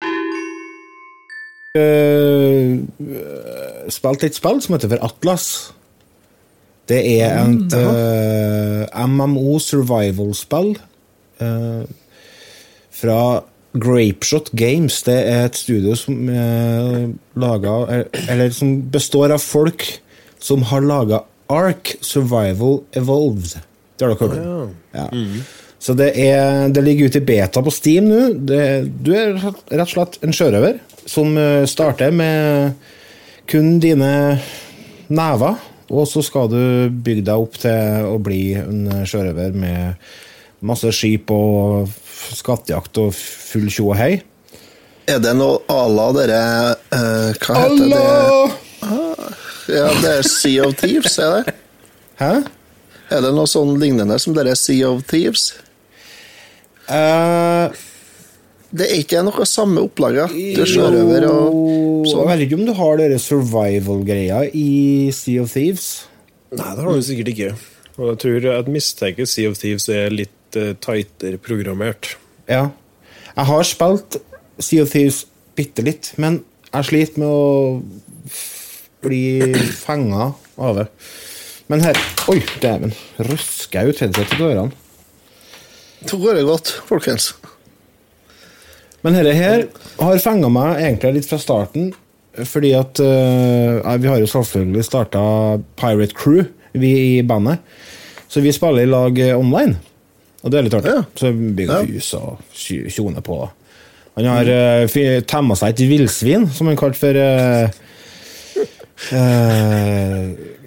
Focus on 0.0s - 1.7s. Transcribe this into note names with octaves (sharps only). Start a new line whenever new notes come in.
E4 F#4 G4
C6 C#7
A6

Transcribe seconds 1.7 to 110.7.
uh, spilt et spill som heter for Atlas. Det er et uh, MMO survival-spill uh, fra Grapeshot Games. Det er et studio som er eller, Eller som består av folk som har laga Ark Survival Evolved. Det har dere hørt om? Ja. Så det, er, det ligger ute i beta på Steam nå. Det- Du er rett og slett en sjørøver som eh, starter med kun dine never, og så skal du bygge deg opp til å bli en sjørøver med masse skip og skattejakt og full tjo og hei. Er det noe à la dere uh, Hva heter det? Ja, det er Sea of Thieves, er det? Hæ? Er det noe sånn lignende som dere Sea of Thieves? Uh, Det er ikke noe samme opplaget. Du er sjørøver og Jeg sånn. vet ikke om du har dere survival-greia i Sea of Thieves. Nei, det har du sikkert ikke. Og jeg tror jeg mistenker Sea of Thieves er litt uh, tightere programmert. Ja. Jeg har spilt Sea of Thieves bitte litt, men jeg sliter med å f- bli fenga av det. Men her Oi, dæven. Røsker jeg ut headsetet til ørene. Det går det godt, folkens. Men dette her har fenga meg egentlig litt fra starten, fordi at uh, Vi har jo selvfølgelig starta Pirate Crew, vi i bandet. Så vi spiller i lag eh, online. Og det er litt artig. Ja. Så bygger vi hus og tjoner på. Han har uh, temma seg et villsvin, som han kalte for eh, eh,